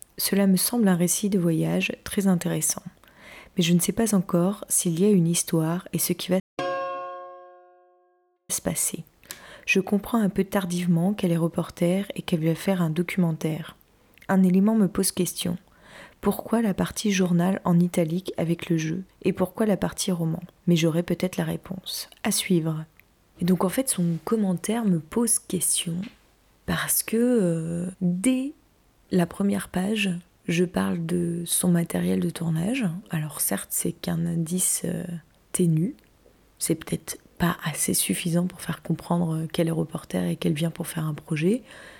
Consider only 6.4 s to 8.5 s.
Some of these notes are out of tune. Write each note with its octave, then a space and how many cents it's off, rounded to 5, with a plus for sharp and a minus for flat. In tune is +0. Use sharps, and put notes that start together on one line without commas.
F4 +40 C#5 -45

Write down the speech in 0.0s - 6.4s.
Cela me semble un récit de voyage très intéressant. Mais je ne sais pas encore s'il y a une histoire et ce qui va